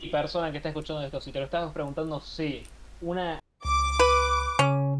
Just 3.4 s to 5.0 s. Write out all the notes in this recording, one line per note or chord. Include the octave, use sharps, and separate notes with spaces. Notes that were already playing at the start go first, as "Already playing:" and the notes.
C#2 D6
B4
C#3 C#4